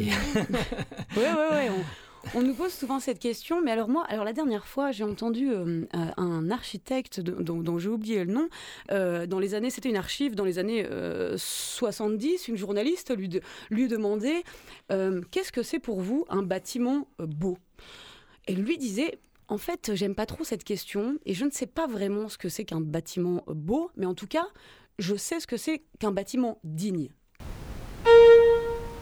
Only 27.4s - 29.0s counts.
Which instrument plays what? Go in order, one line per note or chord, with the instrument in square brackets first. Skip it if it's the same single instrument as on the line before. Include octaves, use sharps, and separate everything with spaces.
[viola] A#4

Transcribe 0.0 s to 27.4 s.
oui, oui, oui. On nous pose souvent cette question, mais alors moi, alors la dernière fois, j'ai entendu euh, euh, un architecte dont, j'ai oublié le nom, euh, dans les années, c'était une archive, dans les années 70, une journaliste lui, lui demandait Qu'est-ce que c'est pour vous un bâtiment beau? Et lui disait en fait, j'aime pas trop cette question et je ne sais pas vraiment ce que c'est qu'un bâtiment beau, mais en tout cas, je sais ce que c'est qu'un bâtiment digne.